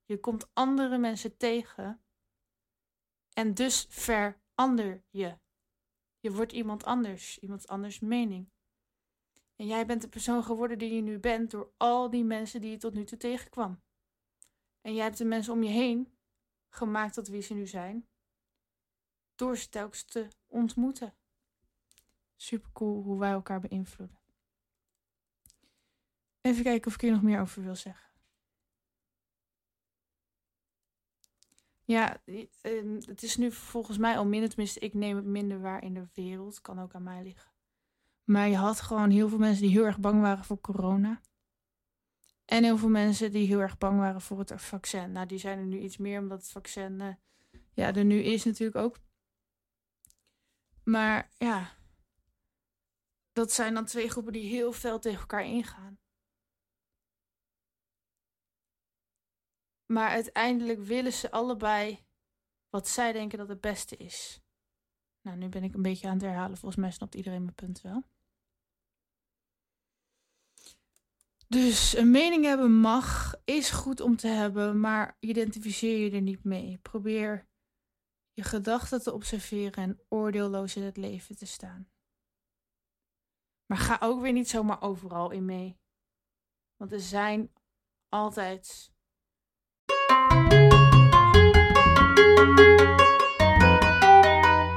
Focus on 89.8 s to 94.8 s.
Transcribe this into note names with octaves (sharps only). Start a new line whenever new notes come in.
C#5
C4
C3 E4
C3
C#3 G#4
C#3 C#5
C3 C#5
A2 F4
F2 G#4
E2 G#4
F2
C#5
E2
F2 C#4
G#4
C#4
G#4
C#4
C#5
C#5
F#2 D#4
F#2
F2 B4
F2 B4
G4
D#4
B4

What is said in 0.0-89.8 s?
Je komt andere mensen tegen en dus verander je. Je wordt iemand anders, iemand anders mening. En jij bent de persoon geworden die je nu bent door al die mensen die je tot nu toe tegenkwam. En jij hebt de mensen om je heen gemaakt tot wie ze nu zijn, door ze telkens te ontmoeten. Super cool hoe wij elkaar beïnvloeden. Even kijken of ik hier nog meer over wil zeggen. Ja, ehm, het is nu volgens mij al minder, tenminste ik neem het minder waar in de wereld. Kan ook aan mij liggen. Maar je had gewoon heel veel mensen die heel erg bang waren voor corona. En heel veel mensen die heel erg bang waren voor het vaccin. Nou, die zijn er nu iets meer omdat het vaccin uh, ja, er nu is natuurlijk ook. Maar ja, dat zijn dan twee groepen die heel veel tegen elkaar ingaan. Maar uiteindelijk willen ze allebei wat zij denken dat het beste is. Nou, nu ben ik een beetje aan het herhalen. Volgens mij snapt iedereen mijn punt wel. Dus een mening hebben mag, is goed om te hebben, maar identificeer je er niet mee. Probeer je gedachten te observeren en oordeelloos in het leven te staan. Maar ga ook weer niet zomaar overal in mee. Want er zijn altijd.